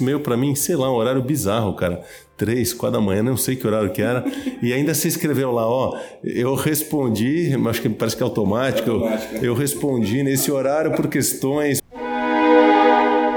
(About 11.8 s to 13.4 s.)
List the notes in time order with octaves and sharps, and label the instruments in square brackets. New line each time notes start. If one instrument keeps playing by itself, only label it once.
[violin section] B3 D#4 G#4 B4